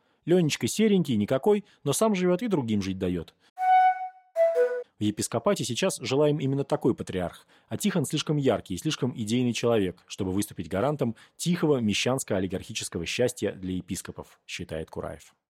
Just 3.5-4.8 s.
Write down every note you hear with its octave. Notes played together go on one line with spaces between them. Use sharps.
F#5
E5
B4